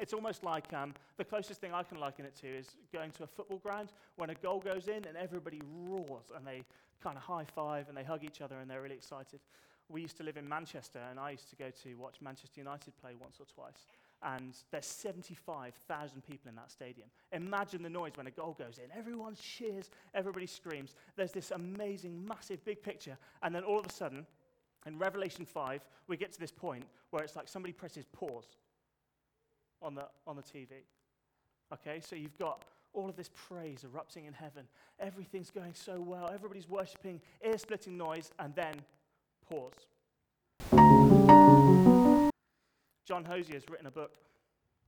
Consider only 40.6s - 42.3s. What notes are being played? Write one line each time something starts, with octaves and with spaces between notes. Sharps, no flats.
D2
A#5
C#3
G3
D4 A#5
C#3
F#3
B3
D4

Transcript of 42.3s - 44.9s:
John Hosier has written a book.